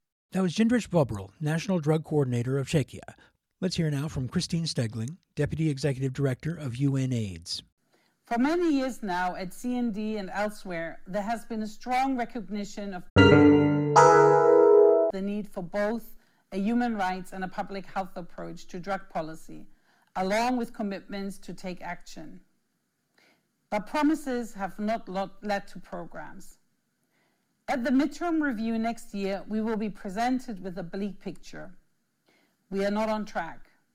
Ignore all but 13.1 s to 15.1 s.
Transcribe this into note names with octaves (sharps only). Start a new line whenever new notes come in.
G2 C#3 A#4 F6 B6
D3
E4 G#4 A#4 B4 E5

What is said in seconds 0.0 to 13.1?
That was Jindřich Vobořil, National Drug Coordinator of Czechia. Let's hear now from Christine Stegling, Deputy Executive Director of UNAIDS. For many years now at CND and elsewhere, there has been a strong recognition of